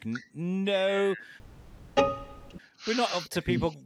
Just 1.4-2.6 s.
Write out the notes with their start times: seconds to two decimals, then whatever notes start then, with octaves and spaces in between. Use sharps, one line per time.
1.97 C#4 G#4 A#5 D#6